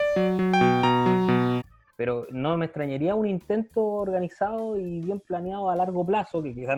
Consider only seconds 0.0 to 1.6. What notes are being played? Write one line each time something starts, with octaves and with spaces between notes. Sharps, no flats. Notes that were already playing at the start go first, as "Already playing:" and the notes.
Already playing: D5
F#3
F#3
G5
B2
B2 A#5
F#3
B2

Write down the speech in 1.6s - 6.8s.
pero no me extrañaría un intento organizado y bien planeado a largo plazo, que quizás